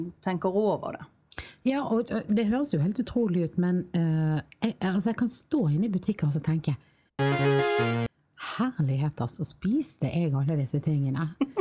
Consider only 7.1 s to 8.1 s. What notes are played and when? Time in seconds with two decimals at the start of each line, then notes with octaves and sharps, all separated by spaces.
7.19 C#3 G#4
7.32 F4
7.39 C#3
7.45 G#4
7.59 F4
7.79 A#2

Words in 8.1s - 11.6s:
Herlighet, altså. Spiste jeg alle disse tingene?